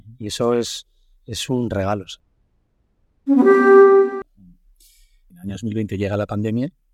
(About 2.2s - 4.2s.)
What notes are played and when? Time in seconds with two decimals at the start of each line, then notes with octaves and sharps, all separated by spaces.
3.27 C#4
3.35 B3
3.44 G4